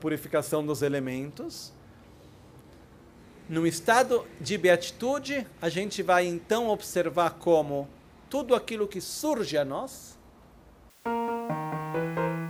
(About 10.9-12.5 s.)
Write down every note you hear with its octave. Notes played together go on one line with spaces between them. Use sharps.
A#3 A#4
A#3
D#3
D#3
E3 B4
E3 A#4 C5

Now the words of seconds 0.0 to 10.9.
purificação dos elementos. Num estado de beatitude, a gente vai então observar como tudo aquilo que surge a nós